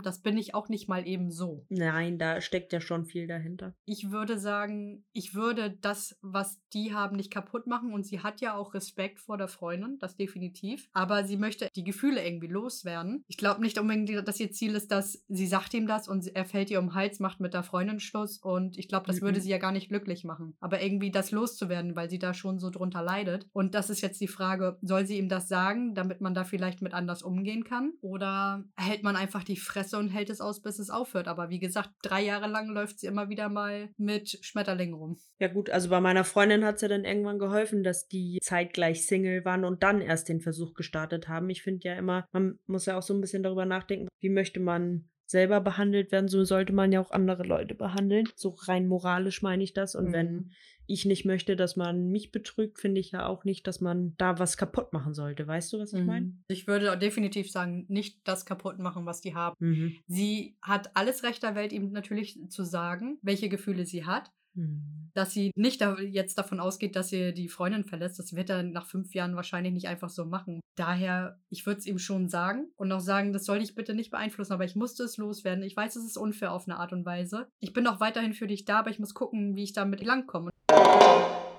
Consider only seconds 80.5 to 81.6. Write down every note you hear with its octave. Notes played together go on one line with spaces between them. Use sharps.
D#3
G3
F#3
G#3
F3